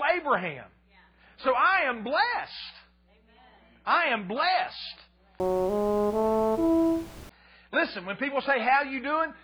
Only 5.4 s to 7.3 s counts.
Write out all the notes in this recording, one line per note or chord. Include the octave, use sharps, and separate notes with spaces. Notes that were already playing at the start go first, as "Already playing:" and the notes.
Already playing: F#3
G#3
A3
E4